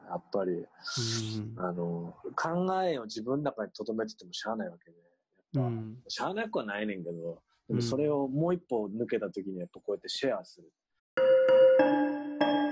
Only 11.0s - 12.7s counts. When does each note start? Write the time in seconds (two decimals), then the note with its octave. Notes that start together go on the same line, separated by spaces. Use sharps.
11.17 C5
11.48 C5
11.79 D4 D5
12.41 D4 D5